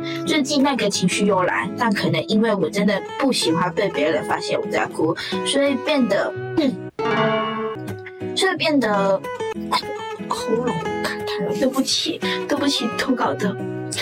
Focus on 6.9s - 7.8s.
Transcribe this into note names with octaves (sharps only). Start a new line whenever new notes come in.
A4
A#3
G#3
A3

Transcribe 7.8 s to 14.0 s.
所以变得喉咙卡痰了。对不起，对不起，投稿的，